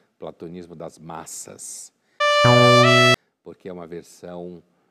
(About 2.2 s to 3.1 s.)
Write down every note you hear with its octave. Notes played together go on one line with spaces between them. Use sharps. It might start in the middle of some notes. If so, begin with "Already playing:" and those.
Already playing: D5
B2
E5